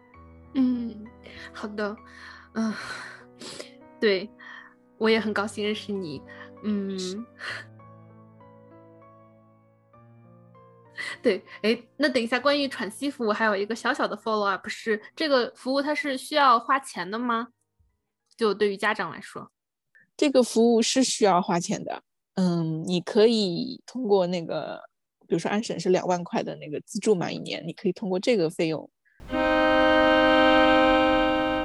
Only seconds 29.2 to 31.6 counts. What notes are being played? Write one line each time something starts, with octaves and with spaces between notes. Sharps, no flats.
C4 D#4